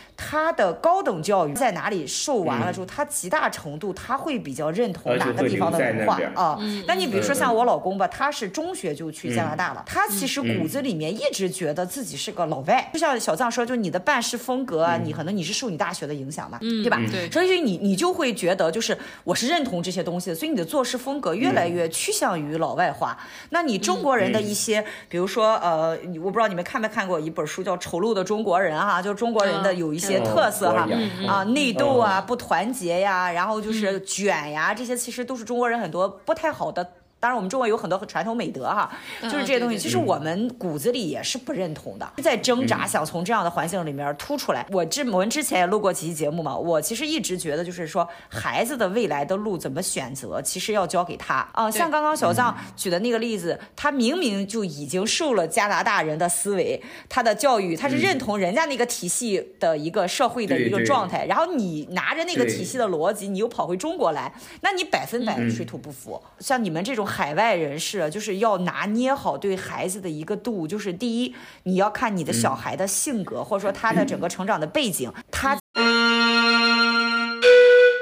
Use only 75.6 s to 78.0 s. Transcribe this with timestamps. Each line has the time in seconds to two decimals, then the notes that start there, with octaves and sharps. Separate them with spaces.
75.75 A#3 F6
77.43 B4